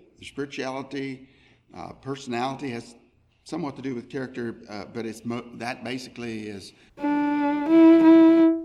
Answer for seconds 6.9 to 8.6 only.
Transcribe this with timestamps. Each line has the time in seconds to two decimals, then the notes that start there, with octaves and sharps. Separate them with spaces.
7.00 D4
7.69 E4
8.04 E4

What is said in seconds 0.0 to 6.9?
their spirituality, uh, personality has somewhat to do with character, uh, but it's mo- that basically is,